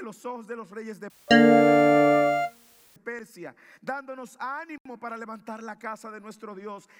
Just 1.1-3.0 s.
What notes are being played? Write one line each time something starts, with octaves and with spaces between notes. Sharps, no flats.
D3 A#3 D5 F5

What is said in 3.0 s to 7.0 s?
Persia, dándonos ánimo para levantar la casa de nuestro Dios